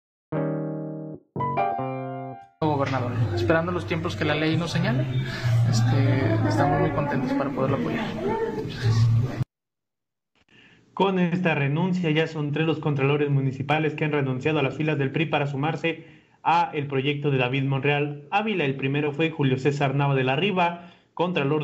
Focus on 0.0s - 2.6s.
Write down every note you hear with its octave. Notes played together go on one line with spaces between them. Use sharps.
D#3 G3 C#4
F#1 B5
G4 G#4 D5 F5 G5 D7
C3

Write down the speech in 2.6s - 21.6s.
a gobernador. Esperando los tiempos que la ley nos señala, este, estamos muy contentos para poderlo apoyar. Con esta renuncia ya son tres los contralores municipales que han renunciado a las filas del PRI para sumarse a el proyecto de David Monreal Ávila. El primero fue Julio César Nava de la Riva, contralor